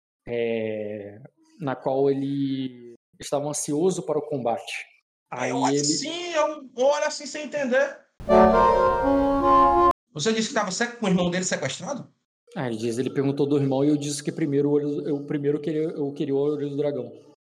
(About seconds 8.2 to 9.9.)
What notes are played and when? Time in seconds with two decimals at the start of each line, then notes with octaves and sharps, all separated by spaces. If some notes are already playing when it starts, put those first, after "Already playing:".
8.29 F#3 A3 D5
8.53 A#4 C5
9.03 C#4
9.41 C#4 F4
9.75 F4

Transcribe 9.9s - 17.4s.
Você disse que estava com o irmão dele sequestrado? ah, ele diz, ele perguntou do irmão e eu disse que primeiro o olho, eu primeiro queria, eu queria o olho do dragão.